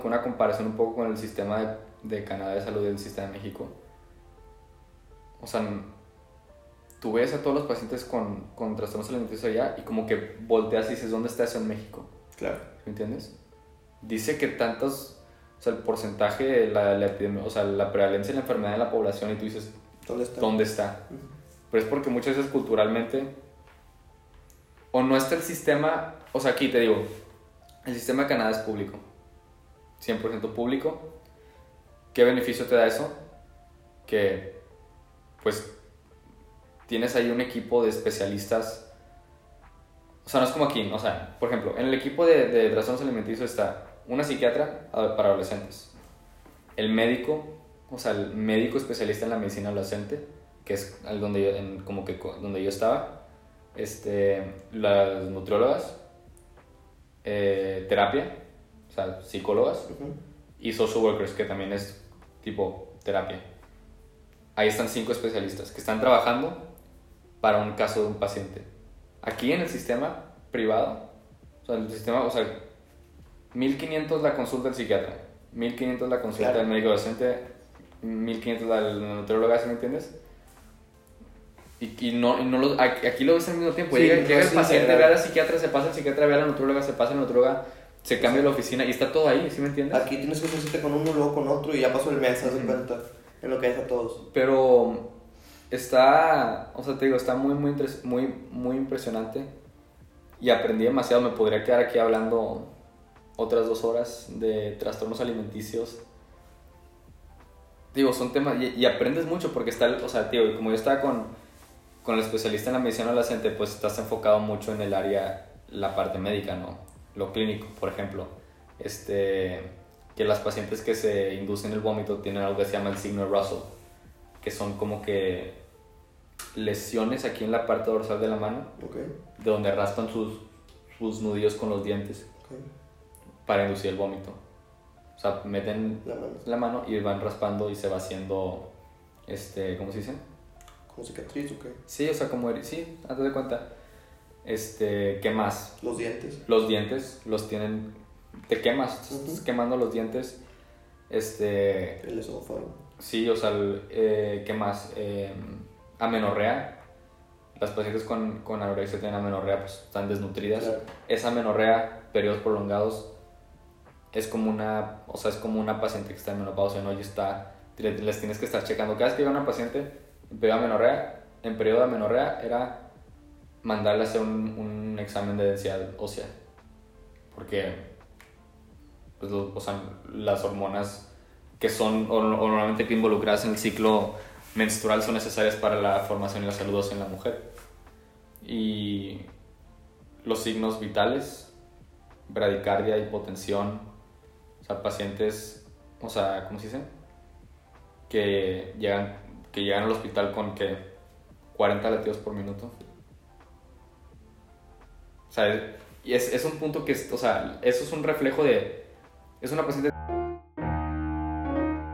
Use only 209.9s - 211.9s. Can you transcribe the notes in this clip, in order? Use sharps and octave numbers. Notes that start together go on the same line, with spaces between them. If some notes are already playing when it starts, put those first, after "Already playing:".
Already playing: D#2
F4
D#2 D#3 D#4
C#4
D#4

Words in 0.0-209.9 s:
que una comparación un poco con el sistema de, de Canadá de salud y el sistema de México. O sea, tú ves a todos los pacientes con, con trastornos alimenticios allá y como que volteas y dices, ¿dónde está eso en México? Claro. ¿Me entiendes? Dice que tantos, o sea, el porcentaje, la, la o sea, la prevalencia de la enfermedad en la población y tú dices, ¿Dónde está? ¿dónde está? Ujú. Pero es porque muchas veces culturalmente o no está el sistema, o sea, aquí te digo, el sistema de Canadá es público, 100% público. ¿Qué beneficio te da eso? Que pues tienes ahí un equipo de especialistas. O sea, no es como aquí, o sea, por ejemplo, en el equipo de, de trastornos alimenticios está una psiquiatra a- para adolescentes, el médico, o sea, el médico especialista en la medicina adolescente, que es al donde yo, en- como que donde yo estaba, este, las nutriólogas, eh, terapia, o sea, psicólogas, Ujú. y social workers, que también es tipo terapia. Ahí están cinco especialistas que están trabajando para un caso de un paciente. Aquí en el sistema privado, o sea, el sistema, o sea, 1500 la consulta del psiquiatra, 1500 la consulta Claro. del médico docente, 1500 la del nutrióloga, ¿sí me entiendes? Y, y no, y no lo- aquí, lo ves al mismo tiempo. Sí, llega, llega el paciente, ve a la psiquiatra, se pasa al psiquiatra, ve a la nutrióloga, se pasa a la nutrióloga, se cambia la oficina y está todo ahí, ¿sí me entiendes? Aquí tienes que cita con uno, luego con otro y ya pasó el mes, haz de Ujú. cuenta. En lo que es a todos. Pero está, o sea, te digo, está muy, muy, muy, muy impresionante y aprendí demasiado. Me podría quedar aquí hablando otras dos horas de trastornos alimenticios. Digo, son temas y, y aprendes mucho porque está, o sea, tío, como yo estaba con, con el especialista en la medicina adolescente, pues estás enfocado mucho en el área, la parte médica, ¿no? Lo clínico, por ejemplo. Este, que las pacientes que se inducen el vómito tienen algo que se llama el signo de Russell, que son como que lesiones aquí en la parte dorsal de la mano, Ok. de donde raspan sus, sus nudillos con los dientes para inducir el vómito. O sea, meten La mano. la mano y van raspando y se va haciendo, este, ¿cómo se dice? Como cicatriz, ok. Sí, o sea, como, sí, hazte de cuenta. Este, ¿qué más? Los dientes. Los dientes los tienen, te quemas, estás Ujú. quemando los dientes. Este, El esófago. sí, o sea, el, eh, ¿qué más? Eh, amenorrea. Las pacientes con, con anorexia tienen amenorrea, pues están desnutridas. Claro. Esa amenorrea, periodos prolongados, es como una, o sea, es como una paciente que está en menopausia, ¿no? Y está, le- les tienes que estar checando. Cada vez que llega una paciente en periodo de amenorrea, en periodo de amenorrea era mandarle a hacer un, un examen de densidad ósea. Porque, pues, lo- o sea, las hormonas que son o, o normalmente que involucradas en el ciclo menstrual son necesarias para la formación y la salud en la mujer. Y los signos vitales, bradicardia, hipotensión, o sea, pacientes, o sea, ¿cómo se dice? Que llegan, que llegan al hospital con que 40 latidos por minuto. O sea, es, es un punto que, o sea, eso es un reflejo de, es una paciente